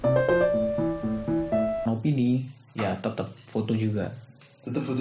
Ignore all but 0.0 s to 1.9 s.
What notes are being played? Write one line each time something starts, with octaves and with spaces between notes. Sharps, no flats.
C3 D5
C5
F3 C5
D5
A2
E3
A2
E3
A2 E5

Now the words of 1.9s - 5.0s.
opini ya tetap foto juga. tetap foto